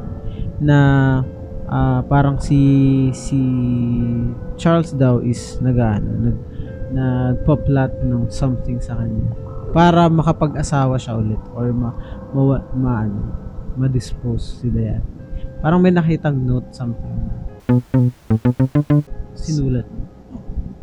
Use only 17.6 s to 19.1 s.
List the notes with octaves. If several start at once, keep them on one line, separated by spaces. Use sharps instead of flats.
B2
C3
B2
A2
B2
C3
D3
D3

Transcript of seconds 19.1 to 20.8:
sinulat.